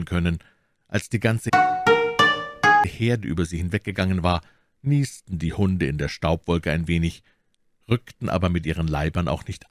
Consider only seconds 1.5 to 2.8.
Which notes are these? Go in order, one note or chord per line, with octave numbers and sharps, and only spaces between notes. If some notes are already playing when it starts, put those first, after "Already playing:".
F#4
A#4
D5
G#4